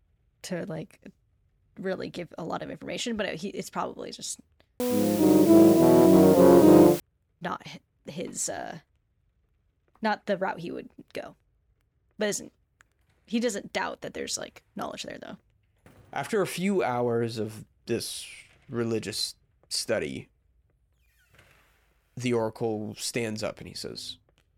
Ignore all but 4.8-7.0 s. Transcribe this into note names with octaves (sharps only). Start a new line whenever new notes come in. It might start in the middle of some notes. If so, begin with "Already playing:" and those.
Already playing: B3
G#2 F3
G2 D3 F#3 D#4
G#2 D#3 F#3 E4
E2 B2 F#3 E4
F#2 D#3 F#3
F#2 C#3 F3
G2 D3 F3 D#4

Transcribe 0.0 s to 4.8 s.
to like really give a lot of information, but it, he, it's probably just